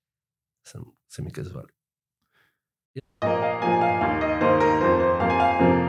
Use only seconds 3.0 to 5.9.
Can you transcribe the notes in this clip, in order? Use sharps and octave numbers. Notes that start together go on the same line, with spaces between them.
A#2 F3 A#3 D#5
F5
A#2 F3 A#3 G#5
F5
D#2 D#3 A#3 F5
D#5
D#2 D#3 A#3 C5
A#4
F2 F3 A#3 C5
C5
F2 F3 A#3 F5
G#5
F5
F2 C3 F3 A#3